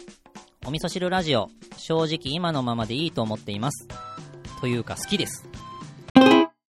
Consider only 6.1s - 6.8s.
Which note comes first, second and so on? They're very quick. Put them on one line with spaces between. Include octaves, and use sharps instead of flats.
C4 C5 G#4 E4